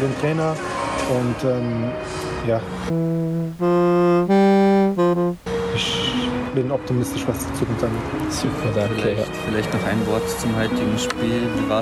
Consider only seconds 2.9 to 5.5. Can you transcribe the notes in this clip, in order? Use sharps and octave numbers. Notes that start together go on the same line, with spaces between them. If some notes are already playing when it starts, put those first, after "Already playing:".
Already playing: E3
F3
G3
F3
F3